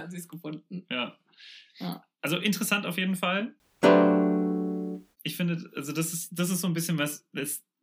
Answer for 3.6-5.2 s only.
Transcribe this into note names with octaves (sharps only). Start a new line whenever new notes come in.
F#3 A3 D4 G4 B4 C5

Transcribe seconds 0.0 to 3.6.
total süß gefunden. Ja. Ja. Also interessant auf jeden Fall.